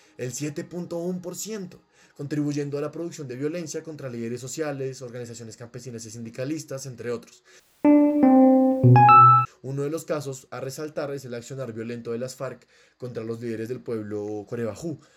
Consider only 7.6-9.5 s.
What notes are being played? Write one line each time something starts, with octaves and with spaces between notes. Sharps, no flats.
D4
C4
B2
G#5
E6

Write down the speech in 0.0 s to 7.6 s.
el 7.1%, contribuyendo a la producción de violencia contra líderes sociales, organizaciones campesinas y sindicalistas, entre otros.